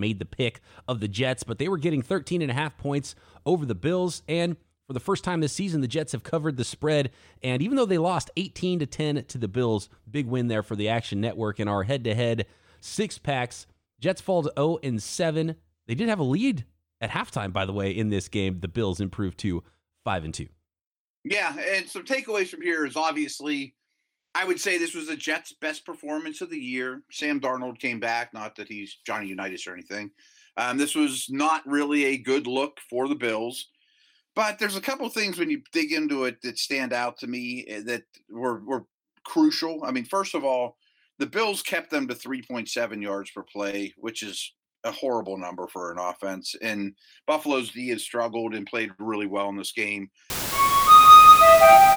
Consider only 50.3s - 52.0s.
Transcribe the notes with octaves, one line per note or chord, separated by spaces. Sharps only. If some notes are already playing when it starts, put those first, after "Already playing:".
C#6
D#6
E5
G5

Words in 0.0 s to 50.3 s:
made the pick of the Jets. But they were getting 13 and a half points over the Bills. And for the first time this season, the Jets have covered the spread. And even though they lost 18 to 10 to the Bills, big win there for the Action Network in our head to head six packs. Jets fall to 0 and 7. They did have a lead at halftime, by the way, in this game. The Bills improved to 5 and 2. Yeah, and some takeaways from here is obviously, I would say this was the Jets' best performance of the year. Sam Darnold came back, not that he's Johnny Unitas or anything. Um, this was not really a good look for the Bills. But there's a couple things when you dig into it that stand out to me eh, that were, were crucial. I mean, first of all, the Bills kept them to 3.7 yards per play, which is a horrible number for an offense. And Buffalo's D has struggled and played really well in this game.